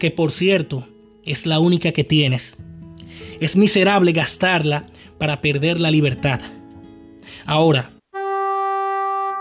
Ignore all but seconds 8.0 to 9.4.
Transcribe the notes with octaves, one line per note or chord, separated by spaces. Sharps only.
G4